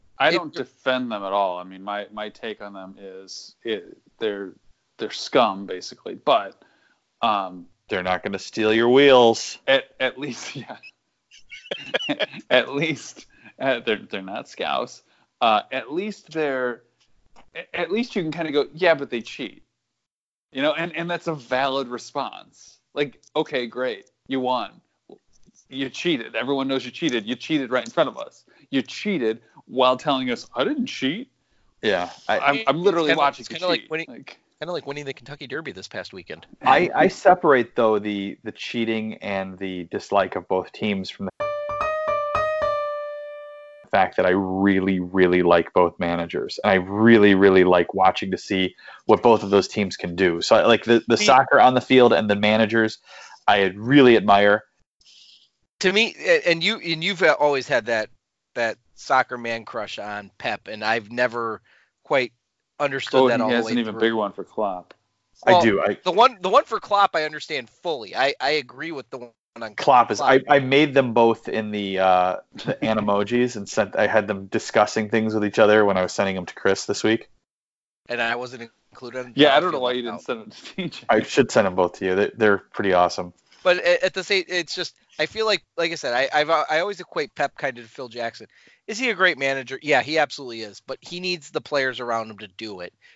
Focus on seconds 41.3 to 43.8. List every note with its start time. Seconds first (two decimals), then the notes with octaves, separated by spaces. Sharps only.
41.40 D5 D6
41.69 D6
41.81 D#5 D#6
42.08 D5 D6
42.35 D#5 D#6
42.62 D5 D6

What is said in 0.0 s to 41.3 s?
I It- don't defend them at all. I mean, my, my take on them is it, they're they're scum basically, but um, they're not going to steal your wheels. at at least yeah, at least uh, they're they're not scouse. Uh, at least they're at least you can kind of go yeah, but they cheat, you know, and and that's a valid response. Like okay, great, you won. You cheated. Everyone knows you cheated. You cheated right in front of us. You cheated while telling us I didn't cheat. Yeah, I, I'm, I'm literally watching it's kinda like Like, kind of like winning the Kentucky Derby this past weekend. I, I separate though the the cheating and the dislike of both teams from the